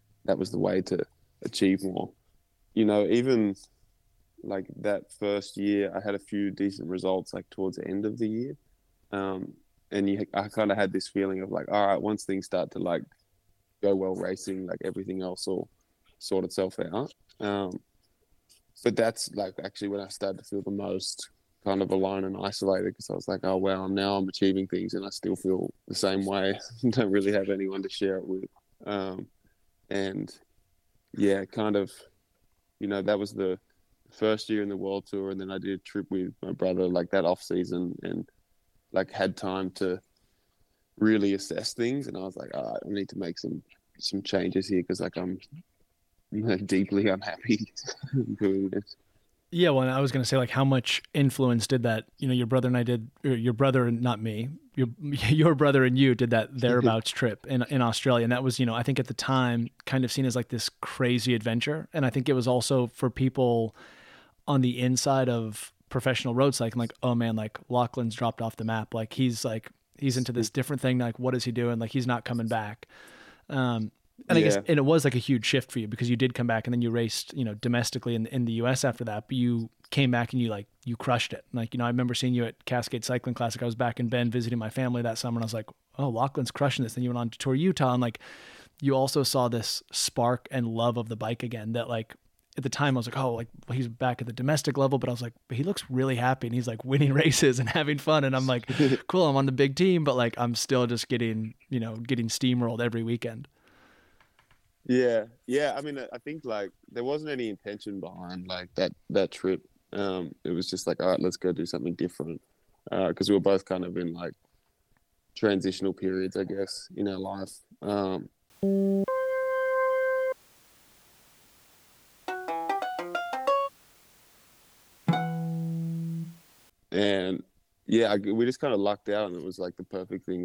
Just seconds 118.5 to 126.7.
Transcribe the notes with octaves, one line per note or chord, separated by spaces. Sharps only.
G3
C5
F#4
E3
G4
F#5
F3
F5
C4
C#5
E3 F#5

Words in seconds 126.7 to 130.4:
and yeah, I, we just kind of lucked out, and it was like the perfect thing